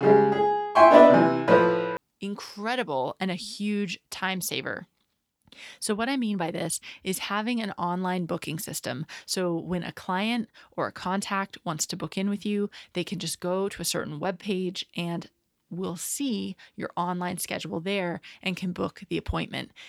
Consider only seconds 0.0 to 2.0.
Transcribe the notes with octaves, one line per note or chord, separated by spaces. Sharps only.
C#3 G3 G#3
G#4
E5 G5 G#5 C6 C#6
B3 D4 D#4 B4 D5 E5
C3 E3
A2 F3 B4